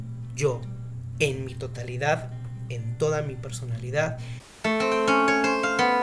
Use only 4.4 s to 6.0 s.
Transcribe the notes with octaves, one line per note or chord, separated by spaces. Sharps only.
A3
C4
G5
C#4
C#5
C5
F5
B3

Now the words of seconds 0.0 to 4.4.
yo en mi totalidad, en toda mi personalidad